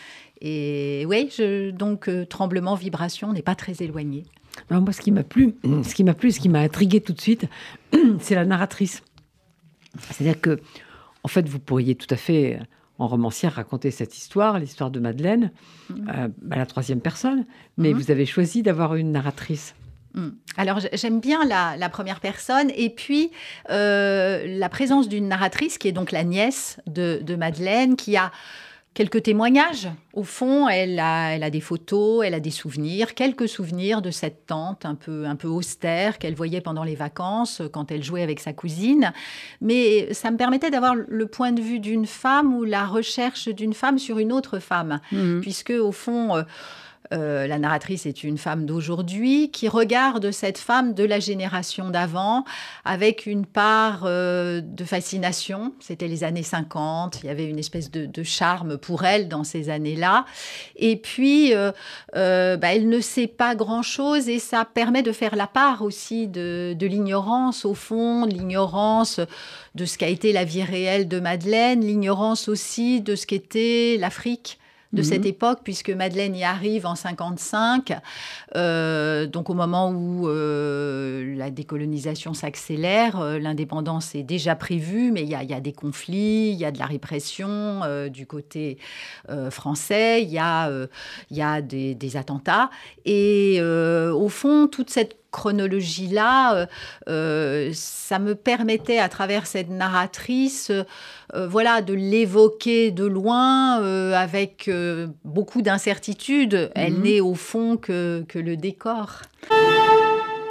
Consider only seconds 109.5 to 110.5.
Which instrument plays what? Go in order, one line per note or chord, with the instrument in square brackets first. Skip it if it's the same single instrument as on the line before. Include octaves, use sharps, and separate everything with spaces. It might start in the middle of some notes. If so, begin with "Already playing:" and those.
Already playing: [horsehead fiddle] A4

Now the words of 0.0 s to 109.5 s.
Et oui, donc euh, tremblement, vibration, n'est pas très éloigné. Alors moi, ce qui m'a plu, ce qui m'a plu, ce qui m'a intrigué tout de suite, c'est la narratrice. C'est-à-dire que, en fait, vous pourriez tout à fait, euh, en romancière, raconter cette histoire, l'histoire de Madeleine, euh, à la troisième personne, mais Mhm. vous avez choisi d'avoir une narratrice. Mm. Alors j'aime bien la, la première personne et puis euh, la présence d'une narratrice qui est donc la nièce de, de Madeleine qui a quelques témoignages. Au fond, elle a, elle a des photos, elle a des souvenirs, quelques souvenirs de cette tante un peu, un peu austère qu'elle voyait pendant les vacances quand elle jouait avec sa cousine. Mais ça me permettait d'avoir le point de vue d'une femme ou la recherche d'une femme sur une autre femme Mhm. puisque au fond, euh, euh, la narratrice est une femme d'aujourd'hui qui regarde cette femme de la génération d'avant avec une part euh, de fascination. C'était les années 50, il y avait une espèce de, de charme pour elle dans ces années-là. Et puis, euh, euh, bah, elle ne sait pas grand-chose et ça permet de faire la part aussi de, de l'ignorance, au fond, l'ignorance de ce qu'a été la vie réelle de Madeleine, l'ignorance aussi de ce qu'était l'Afrique de cette époque, puisque Madeleine y arrive en 55, euh, donc au moment où euh, la décolonisation s'accélère, euh, l'indépendance est déjà prévue, mais il y, a des conflits, il y a de la répression du côté français, il y a, y a des, des, attentats, et au fond, toute cette chronologie-là, euh, euh, ça me permettait à travers cette narratrice, euh, voilà, de l'évoquer de loin avec beaucoup d'incertitude. Elle mhm. n'est au fond que, que le décor